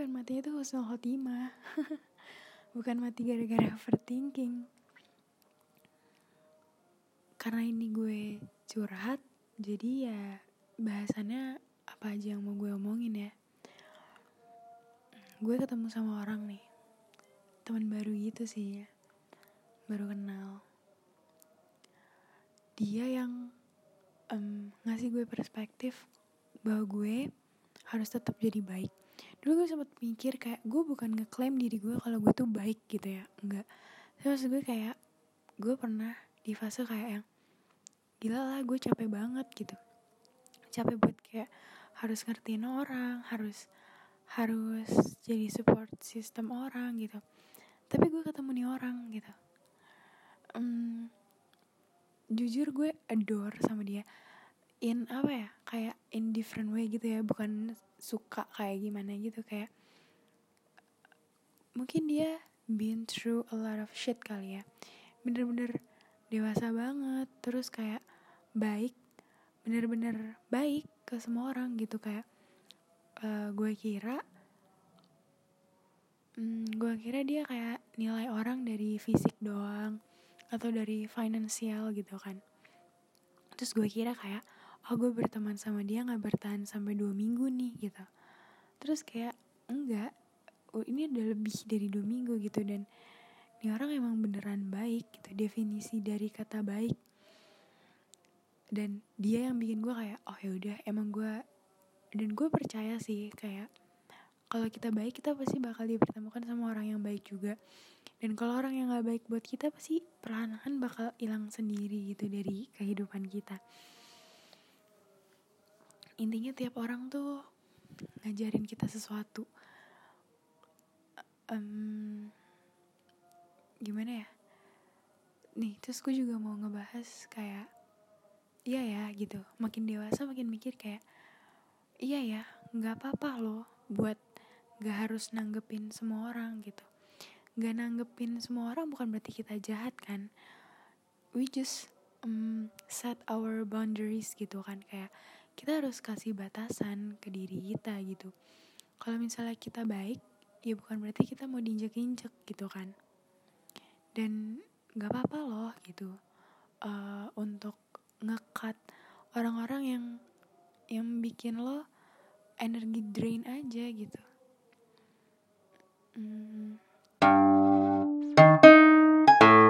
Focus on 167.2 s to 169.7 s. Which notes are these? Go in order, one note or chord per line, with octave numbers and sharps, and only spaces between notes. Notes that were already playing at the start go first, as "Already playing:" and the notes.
G2
D#3
D#4
G#5
A2